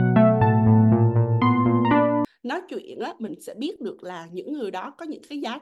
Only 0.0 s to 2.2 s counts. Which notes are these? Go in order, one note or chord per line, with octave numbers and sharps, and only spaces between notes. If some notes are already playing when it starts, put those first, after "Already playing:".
Already playing: B2 F#3 F#5
A3 E5
A2 A5
A2
A#2
A#2
B3 C6
A#2
A#5
D4 B5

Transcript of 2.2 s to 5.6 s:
nói chuyện á mình sẽ biết được là những người đó có những cái giá